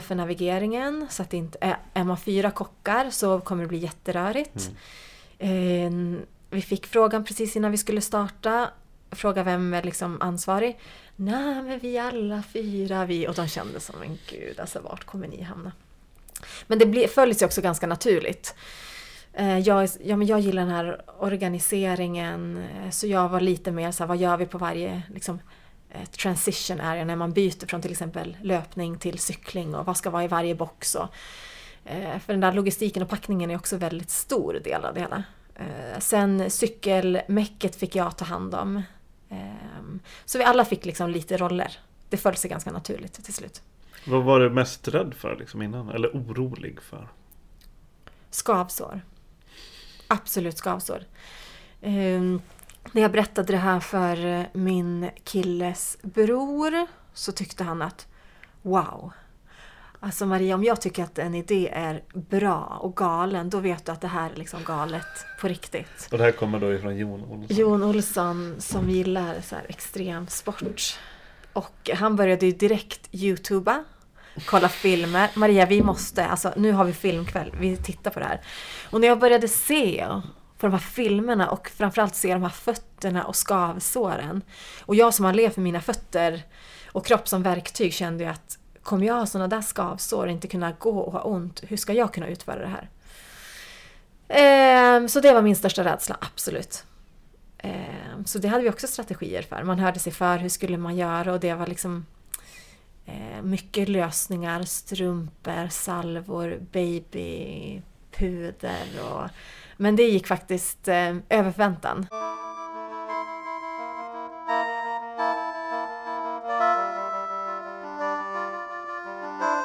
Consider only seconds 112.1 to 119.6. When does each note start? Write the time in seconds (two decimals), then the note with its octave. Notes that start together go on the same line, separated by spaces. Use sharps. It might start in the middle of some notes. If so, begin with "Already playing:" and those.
Already playing: A3 D6
112.20 E4
112.38 E4
112.56 E4
112.73 A3
112.91 E4
113.08 E4 C6
113.26 E4
113.44 E4
113.61 E4
113.78 A#3
113.96 A#3
114.13 E4
114.30 E4
114.48 A#3 A#5
114.66 A#3
114.83 A#3
115.01 A#3
115.18 E4 A5
115.36 E4
115.53 E4
115.71 A#3
115.89 A#3
116.06 E4
116.24 A#3
116.42 A#3
116.48 D5
116.59 F4 E5
116.76 G3
116.95 G3
117.12 G3
117.29 G3
117.46 F4
117.64 G3
117.83 D4
118.00 G3 D5
118.18 G3
118.34 F4
118.52 F4
118.69 F4
118.87 F4
119.05 G3
119.22 D4
119.40 E4 C5